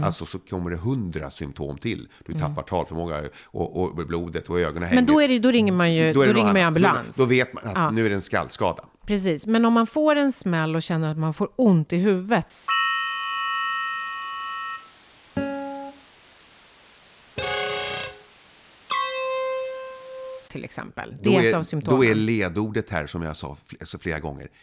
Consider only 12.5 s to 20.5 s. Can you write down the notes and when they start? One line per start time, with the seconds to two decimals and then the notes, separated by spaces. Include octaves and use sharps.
12.68 C#6 E6 A#6 D#7 E7 F#7
15.37 C#4
17.38 G#4 C5 C#5 F#5
18.91 C5 C#6 B6